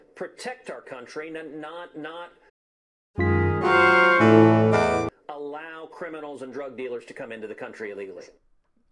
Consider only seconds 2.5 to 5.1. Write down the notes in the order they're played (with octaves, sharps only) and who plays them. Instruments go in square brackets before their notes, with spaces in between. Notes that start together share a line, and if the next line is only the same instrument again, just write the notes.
[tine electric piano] F#2 F4 B6 [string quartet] D#3 G#3
[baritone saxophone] F#3 [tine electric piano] F4 [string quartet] C5 F5 C#6
[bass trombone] A2 [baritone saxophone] E3 [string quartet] D4 A4
[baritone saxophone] E2 [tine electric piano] D#5 [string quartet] D6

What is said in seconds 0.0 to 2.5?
protect our country, and not not